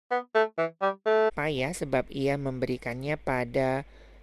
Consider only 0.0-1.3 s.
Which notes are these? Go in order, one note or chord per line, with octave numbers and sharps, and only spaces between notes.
B3
A3
E3
G3
A3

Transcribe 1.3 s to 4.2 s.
payah sebab ia memberikannya pada